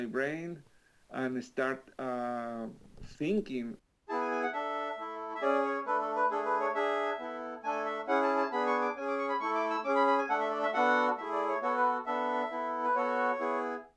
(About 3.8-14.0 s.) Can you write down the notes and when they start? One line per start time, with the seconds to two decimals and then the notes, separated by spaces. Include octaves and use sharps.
4.09 B3 E4 G#4 A5
4.20 G#5
4.31 G#5
4.43 F#5
4.53 D4 A4 E5
4.97 A3 E4 A4
5.35 E5
5.42 C#4 G#4 D5
5.64 C#5
5.86 A3 D4 A4 B4
6.01 A4
6.16 B4
6.31 A3 D4 G#4 A4
6.45 B4
6.60 C#5
6.75 D4 G#4 E5
7.19 B3 E4 A4
7.63 A3 D4 A4 G#5
7.85 E5
8.07 C#4 E4 G#4 F#5
8.23 A5
8.37 A5
8.52 B3 D4 G#4 B5
8.67 C#6
8.81 D6
8.96 C#4 G#5
9.01 G#4
9.08 D6
9.18 C#6
9.29 B5
9.40 A3 E4 A4 C#6
9.55 D6
9.70 E6
9.84 C#4 G#4 D6
9.96 B5
10.07 B5
10.18 G#5
10.29 A3 D4 A4 F#5
10.40 E5
10.51 D5
10.63 E5
10.73 B3 D4 F#4 A4 F#5
11.17 A3 E4 G#4 E5
11.33 D5
11.48 C#5
11.62 B3 F#4 A4 C#5
11.77 B4
12.06 B3 D4 A4 E5
12.51 B3 E4 A4
12.83 B4
12.95 B3 F#4 A4 C#5
13.39 B3 E4 G#4